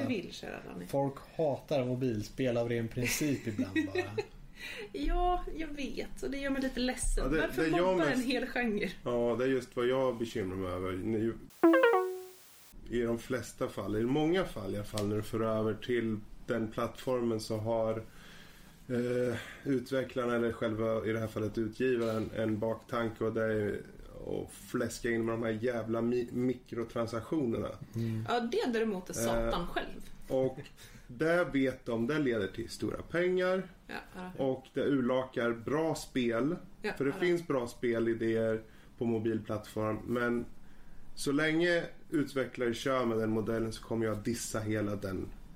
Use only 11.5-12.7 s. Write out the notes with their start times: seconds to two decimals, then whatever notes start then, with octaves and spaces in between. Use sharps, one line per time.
11.63 E4
11.73 C5
11.83 A#4
11.93 F#4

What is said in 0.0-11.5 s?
du vill, kära Danny. Folk hatar mobilspel av ren princip ibland bara. Ja, jag vet. Och det gör mig lite ledsen. Ja, det- Varför det mobba en hel genre? Ja, det är just vad jag bekymrar mig över.